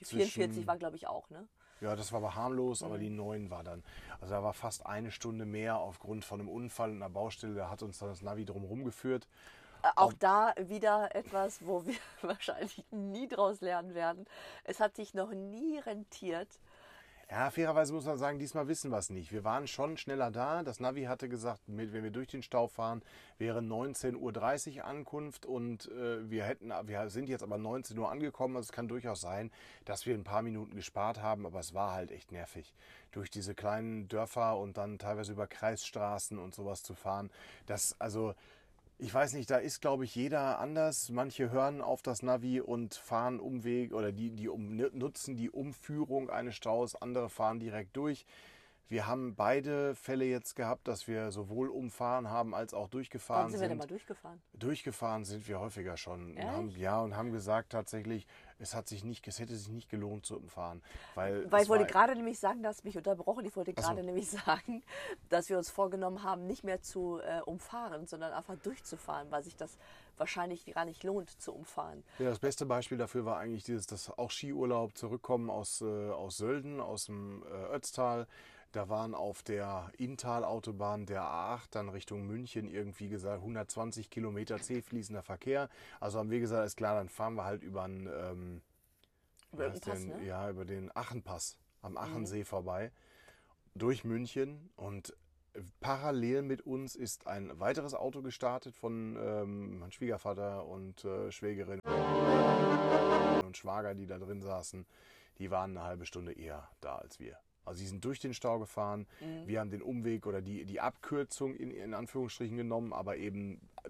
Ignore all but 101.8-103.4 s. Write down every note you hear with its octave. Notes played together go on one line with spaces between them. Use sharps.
D#2 D3 G3 A#3
C4
D4
D#4
D#4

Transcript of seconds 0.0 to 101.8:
die 44 zwischen- war, glaube ich, auch, ne? ja, das war aber harmlos, aber Mhm. die 9 war dann. Also da war fast eine Stunde mehr aufgrund von einem Unfall in einer Baustelle. Da hat uns dann das Navi drumherum geführt. Äh, Auch da wieder etwas, wo wir wahrscheinlich nie draus lernen werden. Es hat sich noch nie rentiert. Ja, fairerweise muss man sagen, diesmal wissen wir es nicht. Wir waren schon schneller da. Das Navi hatte gesagt, wenn wir durch den Stau fahren, wäre 19.30 Uhr Ankunft und äh, wir hätten, wir sind jetzt aber 19 Uhr angekommen. Also es kann durchaus sein, dass wir ein paar Minuten gespart haben, aber es war halt echt nervig. Durch diese kleinen Dörfer und dann teilweise über Kreisstraßen und sowas zu fahren. Das, also, ich weiß nicht, da ist, glaube ich, jeder anders. Manche hören auf das Navi und fahren Umweg oder die, die um, nutzen die Umführung eines Staus, andere fahren direkt durch. Wir haben beide Fälle jetzt gehabt, dass wir sowohl umfahren haben als auch Wann durchgefahren sind wir denn sind. mal durchgefahren? Durchgefahren sind wir häufiger schon. Und haben, ja, und haben gesagt tatsächlich, es, hat sich nicht, es hätte sich nicht gelohnt zu umfahren. Weil, Weil ich wollte gerade nämlich sagen, dass mich unterbrochen. Ich wollte so. gerade nämlich sagen, dass wir uns vorgenommen haben, nicht mehr zu äh, umfahren, sondern einfach durchzufahren, weil sich das wahrscheinlich gar nicht lohnt zu umfahren. Ja, das beste Beispiel dafür war eigentlich dieses, dass auch Skiurlaub zurückkommen aus, äh, aus Sölden, aus dem äh, Ötztal. Da waren auf der Inntal-Autobahn der A8 dann Richtung München irgendwie gesagt 120 Kilometer C fließender Verkehr. Also haben wir gesagt, ist klar, dann fahren wir halt über einen, ähm, Über irgendeinen Pass, ne? ja, über den Achenpass am Achensee vorbei durch München und parallel mit uns ist ein weiteres Auto gestartet von ähm, meinem Schwiegervater und äh, Schwägerin